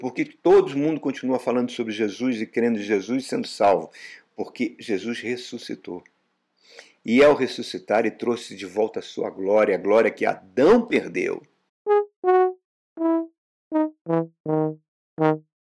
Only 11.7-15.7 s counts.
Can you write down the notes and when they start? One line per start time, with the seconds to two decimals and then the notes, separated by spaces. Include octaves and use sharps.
11.87 G#4
12.24 F#4
12.98 E4
13.72 D#4
14.08 E3
14.46 D#3
15.19 D#3